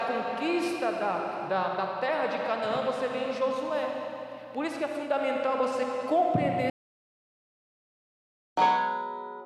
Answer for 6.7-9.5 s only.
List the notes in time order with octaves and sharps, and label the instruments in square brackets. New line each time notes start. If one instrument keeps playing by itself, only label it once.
[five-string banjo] F#3 G#3 B3 C#5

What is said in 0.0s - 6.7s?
conquista da, da, da terra de Canaã você vê em Josué. Por isso que é fundamental você compreender